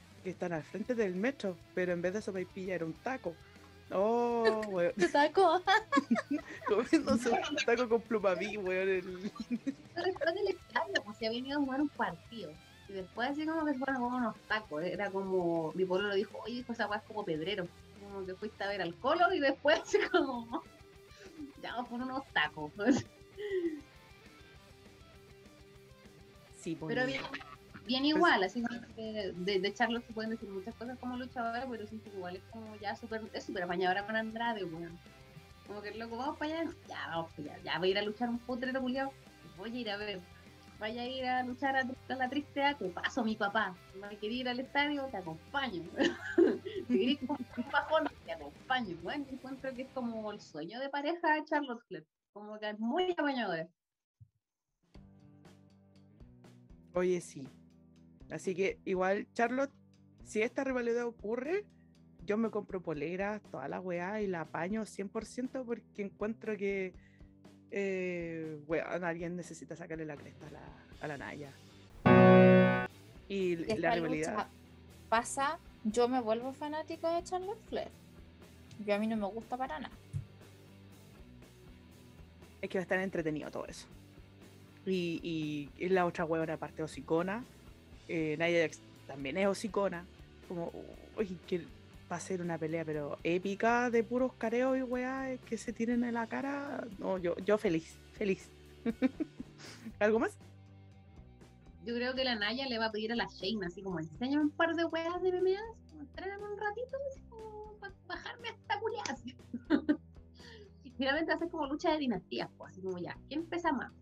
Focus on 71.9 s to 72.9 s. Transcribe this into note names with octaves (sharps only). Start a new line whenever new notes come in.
B2 F#3